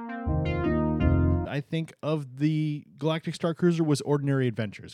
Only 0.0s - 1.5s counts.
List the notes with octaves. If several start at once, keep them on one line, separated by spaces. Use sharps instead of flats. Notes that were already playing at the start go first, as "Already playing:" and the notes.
Already playing: A#3
C4
F1 D#2 D#3
F4
D#2 D#3 A#3 D#4 F4
F1 F2 D#3 F4